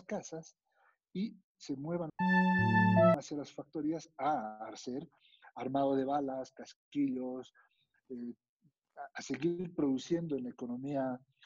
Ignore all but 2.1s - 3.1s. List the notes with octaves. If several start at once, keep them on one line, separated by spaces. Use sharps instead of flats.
F#3 A5
A2 A5
F3 E5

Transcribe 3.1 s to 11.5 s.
hacia las factorías a hacer armado de balas, casquillos, eh, a seguir produciendo en la economía